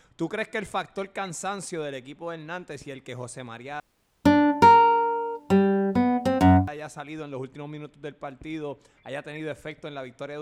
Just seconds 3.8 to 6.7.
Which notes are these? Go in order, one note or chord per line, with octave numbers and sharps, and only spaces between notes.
D4
A#4
G3
B3
C4
F#2